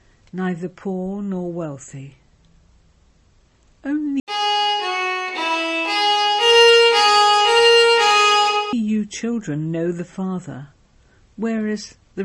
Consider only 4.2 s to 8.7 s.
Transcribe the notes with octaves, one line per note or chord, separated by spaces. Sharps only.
G#4
F#4
E4
G#4
A#4
G#4
A#4
G#4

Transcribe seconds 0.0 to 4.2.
neither poor nor wealthy. Only